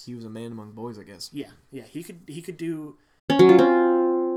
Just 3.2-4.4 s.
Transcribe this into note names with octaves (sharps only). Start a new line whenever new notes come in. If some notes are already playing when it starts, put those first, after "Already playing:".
C#4
F#3
F4
C4